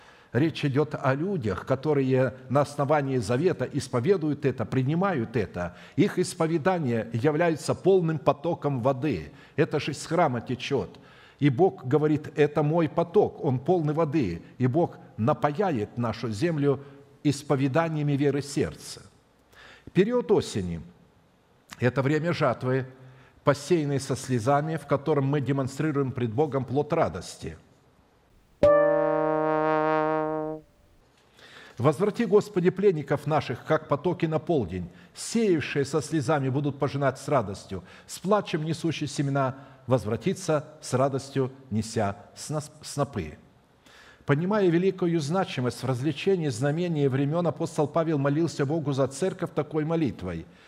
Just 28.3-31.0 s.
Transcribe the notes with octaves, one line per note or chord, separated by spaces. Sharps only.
D#3 D5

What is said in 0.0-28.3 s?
Речь идет о людях, которые на основании завета исповедуют это, принимают это. Их исповедание является полным потоком воды. Это же из храма течет. И Бог говорит, это мой поток, он полный воды. И Бог напаяет нашу землю исповеданиями веры сердца. Период осени– это время жатвы, посеянной со слезами, в котором мы демонстрируем пред Богом плод радости.